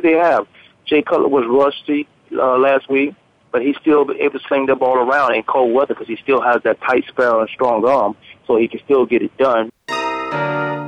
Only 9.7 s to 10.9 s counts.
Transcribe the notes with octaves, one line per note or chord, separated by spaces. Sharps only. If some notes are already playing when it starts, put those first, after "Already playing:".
C2 C5 E5 A5 A#5 D#6
D3 F#3 A#3 D4 A#4